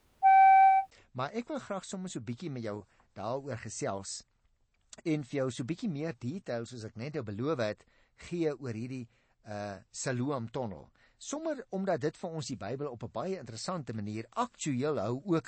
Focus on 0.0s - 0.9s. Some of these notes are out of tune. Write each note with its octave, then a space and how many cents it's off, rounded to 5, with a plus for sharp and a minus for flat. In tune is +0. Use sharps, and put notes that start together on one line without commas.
G5 -25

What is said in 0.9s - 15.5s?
maar ek wil graag sommer so 'n bietjie met jou daaroor gesels en vir jou so bietjie meer details soos ek net nou beloof het gee oor hierdie uh Siloam tonnel. Sommige omdat dit vir ons die Bybel op 'n baie interessante manier aktueel hou ook